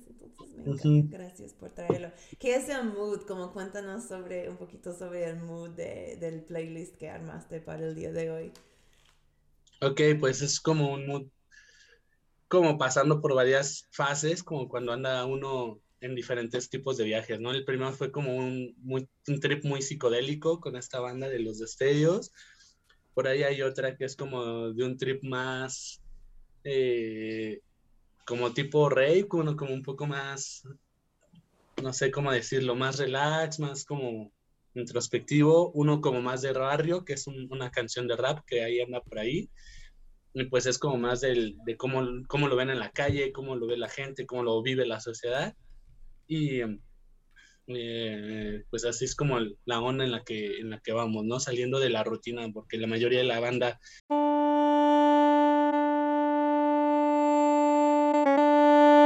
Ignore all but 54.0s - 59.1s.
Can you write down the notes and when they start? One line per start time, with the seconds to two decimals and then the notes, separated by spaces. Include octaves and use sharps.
54.11 D4
55.72 D4
58.14 D4
58.25 C#4
58.37 D4